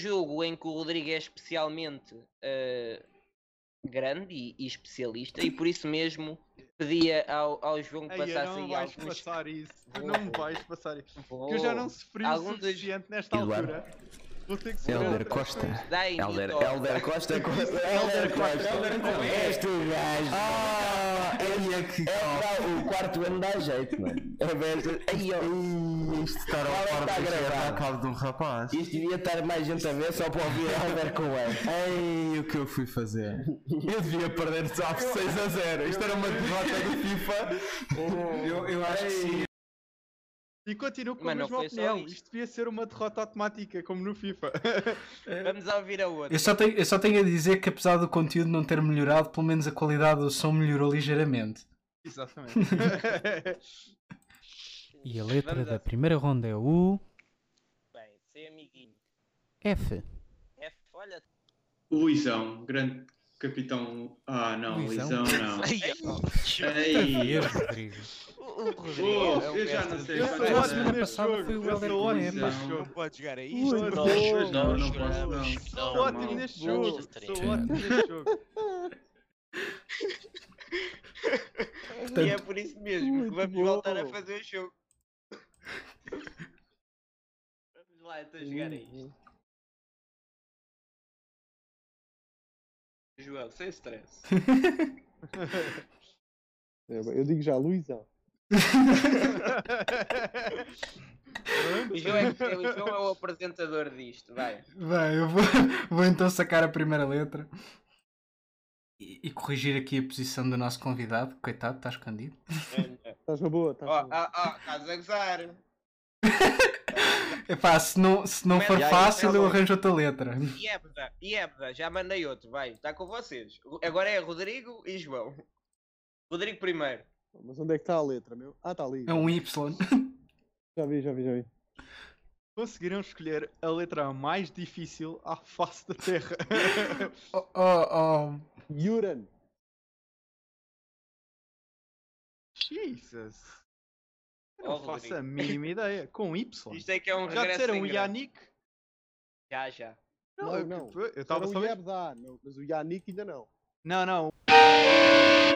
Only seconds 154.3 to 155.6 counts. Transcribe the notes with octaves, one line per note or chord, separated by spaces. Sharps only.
D4 A#4 D#5 G5 A#5
E4 C5 C#5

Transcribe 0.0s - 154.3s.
jogo em que o Rodrigo é especialmente uh, grande e, e, especialista e por isso mesmo pedia ao, ao João que passasse aí alguns... passar isso, tu não vais passar isso. Porque eu já não sofri o suficiente dos... nesta Eduardo. altura. Vou ter que Elder Costa. Elder, Elder Costa. Elder Costa. És tu, gajo. Ah, é que. É o quarto ano dá jeito, mano. É. Aí, ó. Isto está ao quarto está a cabo de um rapaz. Isto devia estar mais gente a ver só para ouvir Elder com ele. Ei, o que eu fui fazer? Eu devia perder só 6 a 0. Isto era uma derrota do FIFA. Eu, eu acho que sim. E continuo com Mas a mesma opinião. Isto. isto devia ser uma derrota automática, como no FIFA. Vamos ouvir a outra. Eu só, tenho, eu só tenho a dizer que apesar do conteúdo não ter melhorado, pelo menos a qualidade do som melhorou ligeiramente. Exatamente. e a letra Vamos da a... primeira ronda é U. Bem, C amiguinho. F. F, olha. O Luizão, grande capitão. Ah, não, Luizão, não. Ei, Rodrigo. O Rodrigo. Oh, eu já não sei. Eu sou ótimo neste jogo. Foi o Helder Coema. Não pode jogar a isto. Não, não, não posso não. Sou ótimo neste jogo. Sou ótimo neste jogo. Portanto- E é por isso mesmo que vamos bom. voltar a fazer o jogo. vamos lá então jogar a isto. João, sem stress. Eu, eu digo já, Luizão. O João é, o João é o apresentador disto, vai. Vai, eu vou, vou então sacar a primeira letra e, e corrigir aqui a posição do nosso convidado. Coitado, está escondido. Estás na boa, estás Ó, na boa. ó, ó, estás a gozar. Epá, se não, se não for fácil, eu Pedro. arranjo outra letra. Iebda, Iebda, já mandei outro, vai, está com vocês. Agora é Rodrigo e João. Rodrigo primeiro. Mas onde é que está a letra, meu? Ah, está ali. É um Y. Já vi, já vi, já vi. Conseguiram escolher a letra mais difícil à face da Terra. Oh, oh, oh. Yuran. Jesus. Eu não faço Rodrigo. a mínima ideia. Com Y. Isto é que é um Já disseram o. Yannick? Já, já. Não, não. Eu estava o só. Yabda, não, mas o Yannick ainda não. Não, não.